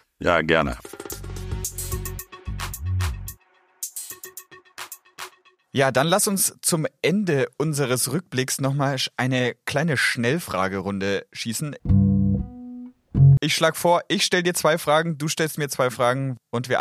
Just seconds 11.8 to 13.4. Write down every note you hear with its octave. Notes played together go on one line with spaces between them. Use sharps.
C#2 G2
B3
F#2 C#3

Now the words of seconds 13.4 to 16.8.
Ich schlage vor, ich stelle dir zwei Fragen, du stellst mir zwei Fragen und wir